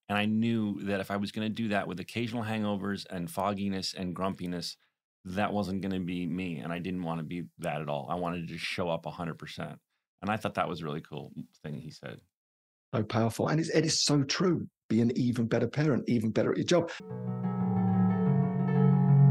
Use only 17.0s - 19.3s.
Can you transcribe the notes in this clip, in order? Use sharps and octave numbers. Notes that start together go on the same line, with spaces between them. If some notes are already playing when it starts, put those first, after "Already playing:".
Already playing: F#3 A4
B2
F#3
F#3 G#4
A2
A2 A4
G#4
F#3
G#4
F#3 A4
C#3
C#3
F#3
A4
F#3 G#4
C#3
C#3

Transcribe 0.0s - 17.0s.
And I knew that if I was going to do that with occasional hangovers and fogginess and grumpiness, that wasn't going to be me. And I didn't want to be that at all. I wanted to just show up 100%. And I thought that was a really cool thing he said. so powerful. And it's, it is so true. Be an even better parent, even better at your job.